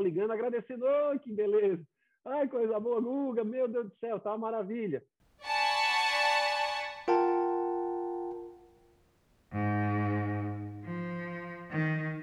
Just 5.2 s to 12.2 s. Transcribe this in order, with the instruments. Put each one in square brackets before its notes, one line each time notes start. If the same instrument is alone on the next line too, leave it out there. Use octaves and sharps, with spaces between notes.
[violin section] D5 F#5 G#5 A5 B5 C#6
[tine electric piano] F4 A#4 F#5 G5 A5
[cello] G#2
F3
D#3